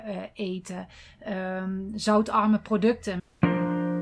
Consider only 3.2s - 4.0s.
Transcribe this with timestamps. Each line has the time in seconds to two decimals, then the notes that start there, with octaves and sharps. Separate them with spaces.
3.43 F3 D4 A#4 C5